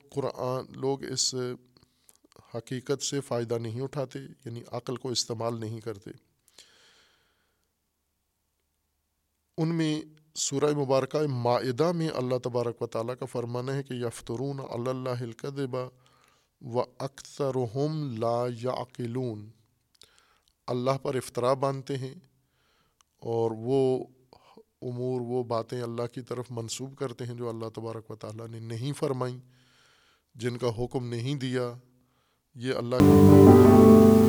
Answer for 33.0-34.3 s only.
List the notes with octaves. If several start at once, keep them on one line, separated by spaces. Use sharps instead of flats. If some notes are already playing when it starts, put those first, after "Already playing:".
Already playing: G2 D3 G3
G2
D3 G3
B2 G4
A3
G4